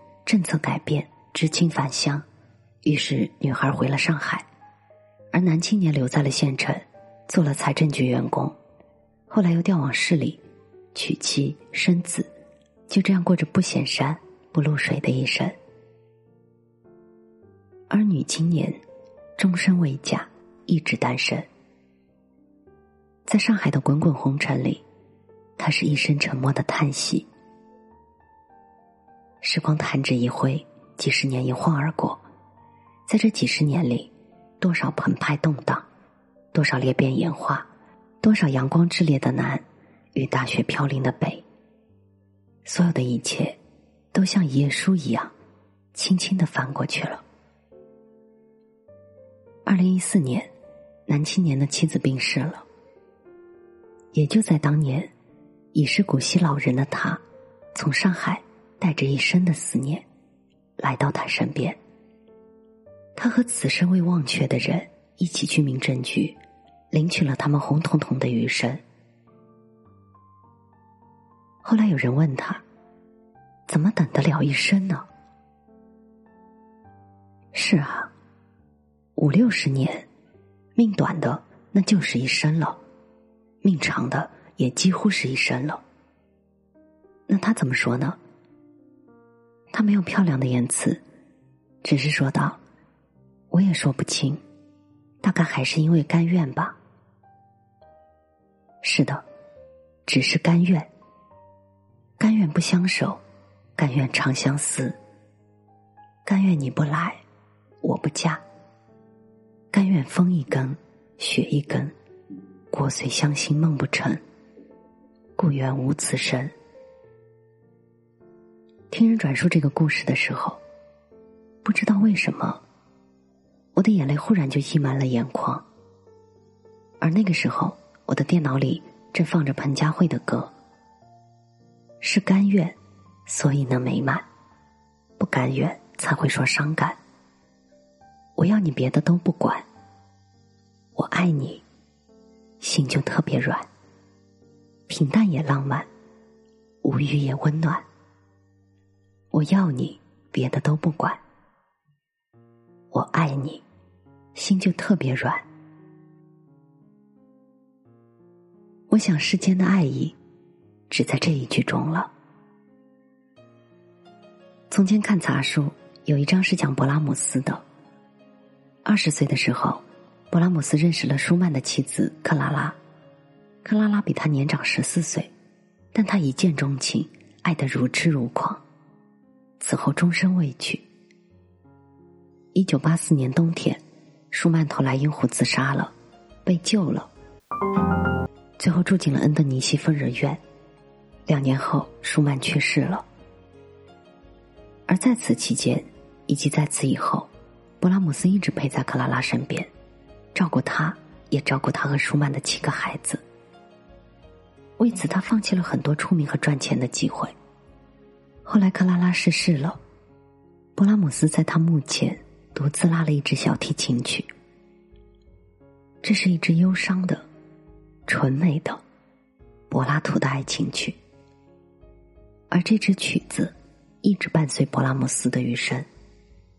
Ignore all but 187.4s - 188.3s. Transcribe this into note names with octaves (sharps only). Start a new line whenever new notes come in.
D6
G3 C6
F2 D#6
F2 F6
C3 F6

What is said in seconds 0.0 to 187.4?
政策改变，知青返乡，于是女孩回了上海，而男青年留在了县城。做了财政局员工，后来又调往市里，娶妻生子，就这样过着不显山不露水的一生。而女青年终身未嫁，一直单身。在上海的滚滚红尘里，她是一声沉默的叹息。时光弹指一挥，几十年一晃而过，在这几十年里，多少澎湃动荡。多少裂变演化，多少阳光炽烈的南与大雪飘零的北，所有的一切都像一页书一样，轻轻的翻过去了。二零一四年，男青年的妻子病逝了。也就在当年，已是古稀老人的他，从上海带着一生的思念，来到他身边。他和此生未忘却的人。一起去民政局，领取了他们红彤彤的余生。后来有人问他：“怎么等得了一生呢？”是啊，五六十年，命短的那就是一生了，命长的也几乎是一生了。那他怎么说呢？他没有漂亮的言辞，只是说道：“我也说不清。”大概还是因为甘愿吧。是的，只是甘愿，甘愿不相守，甘愿长相思，甘愿你不来，我不嫁，甘愿风一根，雪一根，国虽相心梦不成，故愿无此声。听人转述这个故事的时候，不知道为什么。我的眼泪忽然就溢满了眼眶，而那个时候，我的电脑里正放着彭佳慧的歌。是甘愿，所以能美满；不甘愿，才会说伤感。我要你别的都不管，我爱你，心就特别软。平淡也浪漫，无语也温暖。我要你，别的都不管。我爱你，心就特别软。我想世间的爱意，只在这一句中了。从前看杂书，有一章是讲勃拉姆斯的。二十岁的时候，勃拉姆斯认识了舒曼的妻子克拉拉。克拉拉比他年长十四岁，但他一见钟情，爱得如痴如狂，此后终身未娶。一九八四年冬天，舒曼投来阴湖自杀了，被救了，